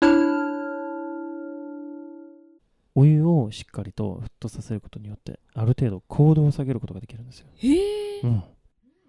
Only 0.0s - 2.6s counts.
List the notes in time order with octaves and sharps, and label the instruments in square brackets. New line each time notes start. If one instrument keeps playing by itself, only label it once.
[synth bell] D4 E4 C#5 A5 F6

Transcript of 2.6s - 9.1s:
お湯をしっかりと沸騰させることによってある程度高度を下げることができるんですよ。へえうん。